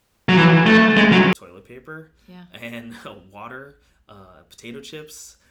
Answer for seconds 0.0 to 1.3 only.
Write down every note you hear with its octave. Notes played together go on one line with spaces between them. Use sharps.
F#3
E3
A3
G#3
F#3